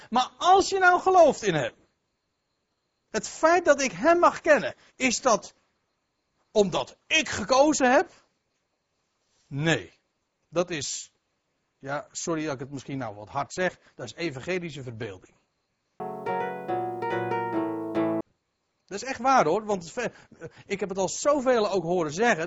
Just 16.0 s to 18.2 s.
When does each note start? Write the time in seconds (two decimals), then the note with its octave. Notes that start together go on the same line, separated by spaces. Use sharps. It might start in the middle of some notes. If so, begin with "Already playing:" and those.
Already playing: C#3 F#3 A3
16.26 C#3 F#3 A3 A#4
16.40 B4
16.68 A#2 F#3 B3
17.02 A#4
17.10 A#2 F#3 B3 B4
17.31 A#4
17.53 A2 E3 A3
17.95 A2 E3 A3